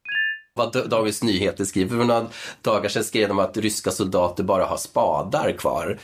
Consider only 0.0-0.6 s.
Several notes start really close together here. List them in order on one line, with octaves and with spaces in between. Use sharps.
D#7 G#6 F7 A6